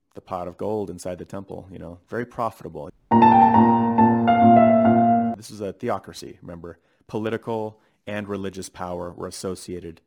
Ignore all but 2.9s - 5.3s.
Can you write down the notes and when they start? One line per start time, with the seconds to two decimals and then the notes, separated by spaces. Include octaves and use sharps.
3.11 A#2 A#5
3.22 A5
3.32 G5
3.42 A5
3.54 A#2 A#5
3.98 A#2 A5
4.28 F5
4.42 A#2
4.56 E5
4.85 A#2 F5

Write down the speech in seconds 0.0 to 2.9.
the pot of gold inside the temple. You know, very profitable.